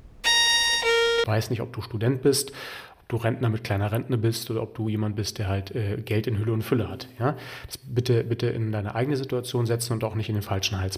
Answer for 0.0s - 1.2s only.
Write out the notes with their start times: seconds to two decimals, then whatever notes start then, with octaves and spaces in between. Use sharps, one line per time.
0.24 A#5
0.84 A#4